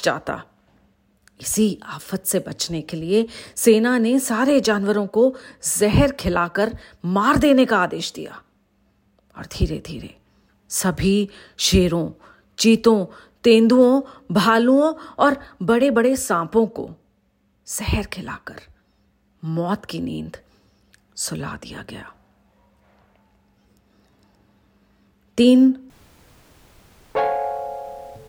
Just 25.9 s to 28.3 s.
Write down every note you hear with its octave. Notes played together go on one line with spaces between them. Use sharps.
A4 C5 C#5 F5 F#5 G#5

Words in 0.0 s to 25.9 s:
जाता। इसी आफत से बचने के लिए सेना ने सारे जानवरों को जहर खिलाकर मार देने का आदेश दिया। और धीरे धीरे सभी शेरों, चीतों, तेंदुओं, भालुओं और बड़े बड़े सांपों को जहर खिलाकर मौत की नींद सुला दिया गया। तीन